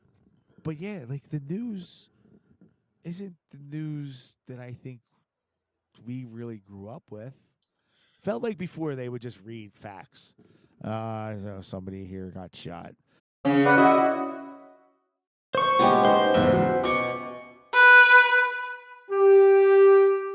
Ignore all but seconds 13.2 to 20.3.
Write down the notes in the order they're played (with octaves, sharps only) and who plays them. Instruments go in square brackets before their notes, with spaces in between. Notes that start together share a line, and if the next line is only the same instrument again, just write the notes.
[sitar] C#3 C#4
[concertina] B4 D5 F#5
[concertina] E4 D#5 E5 [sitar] F#4
[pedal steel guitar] C5 C#6
[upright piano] A#2 G#3 [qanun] B3 C#4 G4
[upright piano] D#4 [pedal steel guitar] C5
[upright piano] F#1 E2 G#2 [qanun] E5
[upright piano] F#4
[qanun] B2 C#6 [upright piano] D6
[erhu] B4
[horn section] G4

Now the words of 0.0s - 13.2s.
but yeah, like the news isn't the news that I think we really grew up with. Felt like before they would just read facts. Uh, so somebody here got shot.